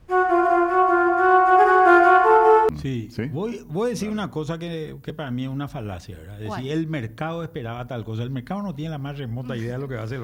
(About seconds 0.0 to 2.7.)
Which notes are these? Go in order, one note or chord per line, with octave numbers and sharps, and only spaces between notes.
F#4
F4
F#4
F4
F#4
F4
F#4
F#4
G#4
F#4
F4
F#4
A4
A4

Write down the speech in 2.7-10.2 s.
Sí, Voy, voy, a decir una cosa que, que, para mí es una falacia, ¿verdad? Es decir, el mercado esperaba tal cosa. El mercado no tiene la más remota idea de lo que va a hacer el